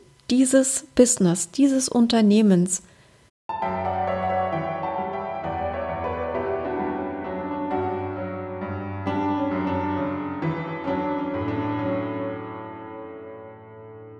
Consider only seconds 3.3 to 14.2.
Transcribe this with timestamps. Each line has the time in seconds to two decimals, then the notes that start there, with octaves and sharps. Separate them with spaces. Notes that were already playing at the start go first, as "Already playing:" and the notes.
3.49 A5
3.62 F#2 E5 G5
3.85 D5 F#5
4.07 F#2 C#5 E5
4.23 F#5
4.29 C#5 E5
4.52 E3 E5 G5
4.83 F#5 A5
4.98 G3
5.13 E5 G5
5.35 G5
5.43 E2 D5 F#5
5.62 D5
5.73 C#5 E5
5.89 E2
6.04 B4 D5
6.34 B2 E4 G4
6.65 D4 F#4
6.79 G3
6.94 C#4
7.24 F#3 D4
7.38 C#4
7.51 D4
7.70 G2 D4 F#4
8.16 F#3
8.61 G2
9.06 G3 D4
9.37 C#4
9.51 F#2
9.67 D4
9.97 C#3
10.42 E3
10.84 C#4
10.87 F#3 D4
11.19 C#4
11.34 A2
11.48 D4
11.79 F#3 C#4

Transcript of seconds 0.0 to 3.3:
dieses Business, dieses Unternehmens